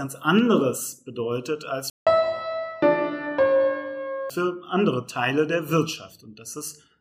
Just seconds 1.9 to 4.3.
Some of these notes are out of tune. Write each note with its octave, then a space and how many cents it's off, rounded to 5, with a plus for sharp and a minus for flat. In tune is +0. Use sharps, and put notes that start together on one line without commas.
E5 -20
D4 +0
C#5 -45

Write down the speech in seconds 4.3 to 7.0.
für andere Teile der Wirtschaft. Und das ist